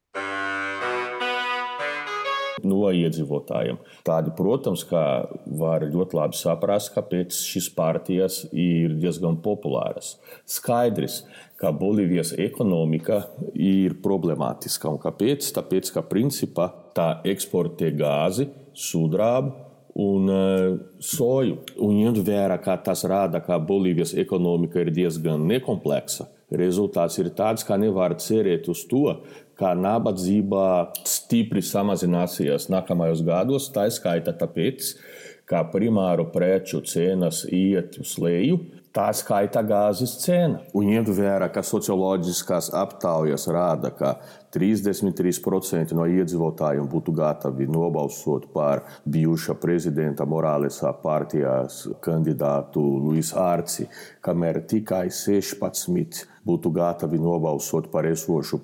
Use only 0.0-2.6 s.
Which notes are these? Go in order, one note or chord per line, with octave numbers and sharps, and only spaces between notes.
G2
B2
B3
D3
G#4
C#5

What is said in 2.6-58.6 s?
no iedzīvotājiem. Tādi, protams, kā var ļoti labi saprast, kāpēc šīs partijas ir diezgan populāras. Skaidrs, ka Bolīvijas ekonomika ir problemātiska. Un kāpēc? Tāpēc, ka principā tā eksportē gāzi, sudrabu un uh, soju. Un ņemt vērā, ka tas rāda, ka Bolīvijas ekonomika ir diezgan nekompleksa Rezultāts ir tāds, ka nevar cerēt uz to, ka nabadzība stipri samazināsies nākamajos gados. Tā skaita tāpēc, ka primāru preču cenas iet uz leju, tā skaita gāzes cena. Un ņemt vērā, ka socioloģiskās aptaujas rāda, ka 33% no iedzīvotājiem būtu gatavi nobalsot par bijušā prezidenta Morālesa partijas kandidātu Luis Arci, kamēr tikai 16% būtu gatavi nobalsot par esošu